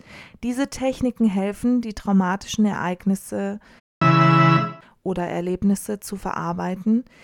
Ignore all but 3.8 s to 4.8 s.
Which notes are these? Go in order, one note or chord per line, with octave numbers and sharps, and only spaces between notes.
C#3 E3 G#3 E5 B5 E6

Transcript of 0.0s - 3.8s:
Diese Techniken helfen, die traumatischen Ereignisse